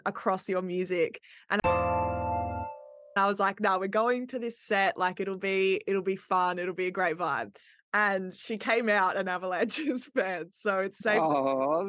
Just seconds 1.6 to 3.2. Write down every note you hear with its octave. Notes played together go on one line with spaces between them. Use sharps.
E2 G#2 E3 C5 D5 D#5 F5 A5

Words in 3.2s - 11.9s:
I was like, "No, we're going to this set. Like it'll be, it'll be fun. It'll be a great vibe." And she came out an Avalanches fan, so it's safe. oh,